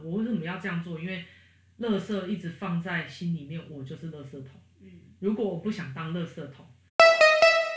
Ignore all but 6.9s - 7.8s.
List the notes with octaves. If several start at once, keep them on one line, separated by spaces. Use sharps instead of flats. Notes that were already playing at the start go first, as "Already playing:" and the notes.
E5
D#5
E5